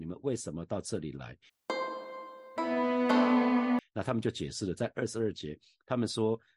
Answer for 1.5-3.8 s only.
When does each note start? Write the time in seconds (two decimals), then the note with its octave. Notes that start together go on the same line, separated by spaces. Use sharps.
1.70 C5
2.58 B3 E4
3.09 A3 C4 D4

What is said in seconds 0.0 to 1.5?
你们为什么到这里来？